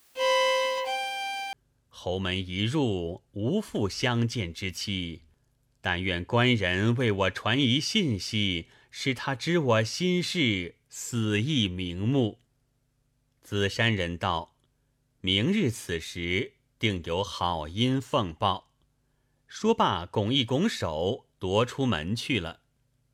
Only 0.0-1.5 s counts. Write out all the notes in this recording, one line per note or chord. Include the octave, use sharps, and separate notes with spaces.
C5 B5
G5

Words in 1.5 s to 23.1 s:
：“侯门一入，无复相见之期。但愿官人为我传一信息，使他知我心事，死亦瞑目。”紫山人道：“明日此时，定有好音奉报。”说罢，拱一拱手，夺出门去了。